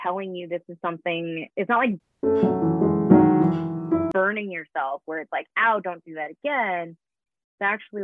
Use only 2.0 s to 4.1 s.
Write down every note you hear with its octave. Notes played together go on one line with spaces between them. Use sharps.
A3 C#4
F#3 A3
E3
E3 G#3
D#3 F#3
E3
E4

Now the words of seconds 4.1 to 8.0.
burning yourself where it's like ow don't do that again actually